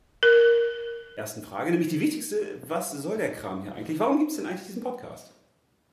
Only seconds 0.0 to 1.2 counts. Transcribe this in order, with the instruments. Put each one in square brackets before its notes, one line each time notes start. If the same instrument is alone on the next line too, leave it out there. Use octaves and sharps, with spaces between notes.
[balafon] A#4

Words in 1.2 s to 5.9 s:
ersten Frage, nämlich die wichtigste, was soll der Kram hier eigentlich? Warum gibt es denn eigentlich diesen Podcast?